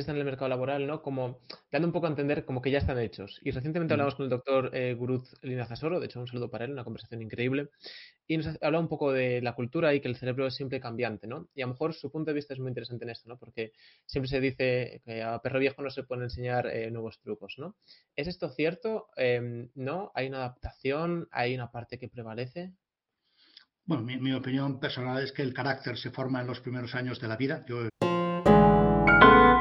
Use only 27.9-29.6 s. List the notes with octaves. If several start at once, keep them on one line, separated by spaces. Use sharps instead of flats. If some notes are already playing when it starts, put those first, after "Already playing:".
F3
A1 D3 E3 G#3
F6 C#7
C#2 A3 B3 C6 F#6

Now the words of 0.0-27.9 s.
ya están en el mercado laboral, ¿no? Como dando un poco a entender como que ya están hechos. Y recientemente mm. hablamos con el doctor eh, Guruz Linazasoro, de hecho un saludo para él, una conversación increíble, y nos habla un poco de la cultura y que el cerebro es siempre cambiante, ¿no? Y a lo mejor su punto de vista es muy interesante en esto, ¿no? Porque siempre se dice que a perro viejo no se pueden enseñar eh, nuevos trucos, ¿no? ¿Es esto cierto? Em, ¿No? ¿Hay una adaptación? ¿Hay una parte que prevalece? Bueno, mi, opinión personal es que el carácter se forma en los primeros años de la vida. Yo he